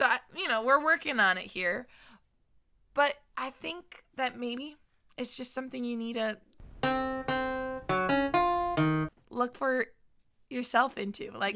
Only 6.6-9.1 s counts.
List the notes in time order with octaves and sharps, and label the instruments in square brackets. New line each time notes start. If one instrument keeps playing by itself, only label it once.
[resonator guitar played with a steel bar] C4
C4
F#3
C#4
F4
D#3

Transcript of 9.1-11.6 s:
look for yourself into like